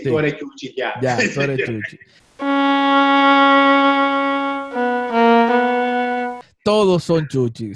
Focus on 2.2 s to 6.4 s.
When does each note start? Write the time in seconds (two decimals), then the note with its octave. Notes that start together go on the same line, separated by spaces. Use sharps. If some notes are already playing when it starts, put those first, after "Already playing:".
2.45 C#4
4.73 B3
5.12 A#3
5.51 B3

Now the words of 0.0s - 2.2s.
tú eres chuchi ya. Ya, tú eres chuchi.